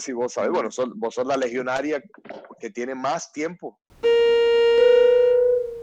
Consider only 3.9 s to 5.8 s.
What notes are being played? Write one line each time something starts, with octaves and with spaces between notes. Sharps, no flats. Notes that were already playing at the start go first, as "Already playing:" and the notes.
A#4
B4